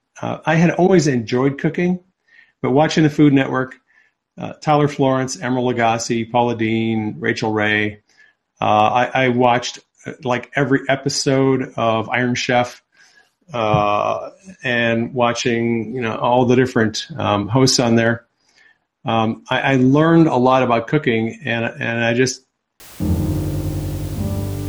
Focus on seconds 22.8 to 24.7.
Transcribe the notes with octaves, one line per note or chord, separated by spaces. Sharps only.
G1 F2 D#3 G3
G1 G2 D3 G3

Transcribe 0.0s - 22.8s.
Uh, I had always enjoyed cooking, but watching the Food Network, uh, Tyler Florence, Emeril Lagasse, Paula Deen, Rachael Ray, uh, I, I watched uh, like every episode of Iron Chef, uh, and watching you know all the different um, hosts on there um, I, I learned a lot about cooking, and and I just